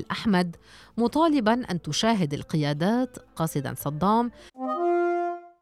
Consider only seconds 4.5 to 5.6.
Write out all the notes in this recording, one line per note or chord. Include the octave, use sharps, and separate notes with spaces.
C4
D#5
F4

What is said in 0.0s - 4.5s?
الأحمد مطالبا أن تشاهد القيادات قاصدا صدام